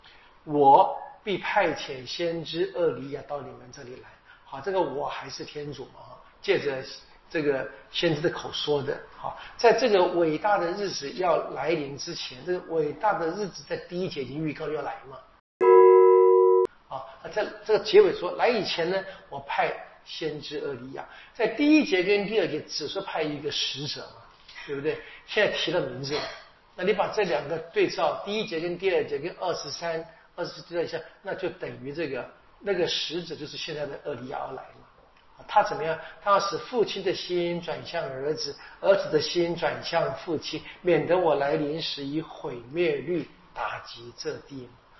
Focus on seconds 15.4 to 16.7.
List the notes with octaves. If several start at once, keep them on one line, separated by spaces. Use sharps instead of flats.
F#4 A#4 B5